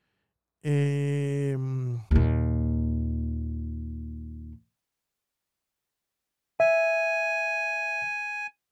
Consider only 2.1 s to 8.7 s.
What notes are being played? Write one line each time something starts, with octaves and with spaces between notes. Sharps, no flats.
D#2 A#2
E5 G#5